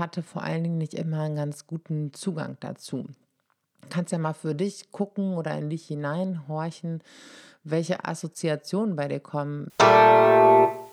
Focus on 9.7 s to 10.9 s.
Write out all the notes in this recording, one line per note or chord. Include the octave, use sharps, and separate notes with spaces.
A#2 G3 A3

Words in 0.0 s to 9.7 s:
hatte vor allen Dingen nicht immer einen ganz guten Zugang dazu. Kannst ja mal für dich gucken oder in dich hineinhorchen, welche Assoziationen bei dir kommen,